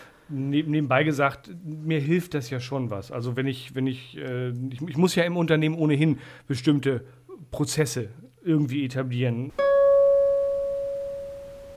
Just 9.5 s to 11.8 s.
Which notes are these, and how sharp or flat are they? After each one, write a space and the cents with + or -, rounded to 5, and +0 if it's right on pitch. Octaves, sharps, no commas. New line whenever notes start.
C#5 +10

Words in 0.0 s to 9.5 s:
nebenbei gesagt, mir hilft das ja schon was. Also wenn ich, wenn ich, äh, ich, ich, muss ja im Unternehmen ohnehin bestimmte Prozesse irgendwie etablieren.